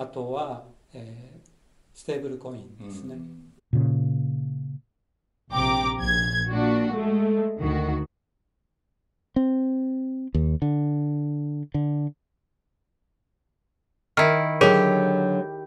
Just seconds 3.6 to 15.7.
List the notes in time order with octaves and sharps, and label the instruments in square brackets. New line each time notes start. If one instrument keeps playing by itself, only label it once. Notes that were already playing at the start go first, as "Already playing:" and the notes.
[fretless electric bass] A#2 C#3
[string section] A#1 C3 G5 A#5 D6
A#1 G#6
A#2 D4 F#4
G#3 A3
D2 D#3 F#4
[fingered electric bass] C4
D#2
D3
D3
[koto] D#3 E4 [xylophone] F6
[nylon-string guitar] D3 F#3 [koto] G4 [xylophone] G#4 A#4 C#5